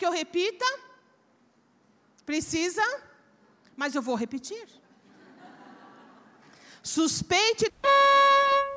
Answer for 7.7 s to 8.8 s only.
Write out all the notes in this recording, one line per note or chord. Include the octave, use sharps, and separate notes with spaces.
C#5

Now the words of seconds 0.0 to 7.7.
que eu repita? Precisa? Mas eu vou repetir. Suspeite